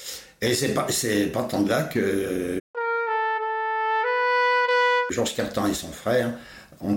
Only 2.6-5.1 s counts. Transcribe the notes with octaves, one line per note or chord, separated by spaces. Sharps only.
A#4
A4
A4
B4
B4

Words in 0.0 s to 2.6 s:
Et c'est partant de là que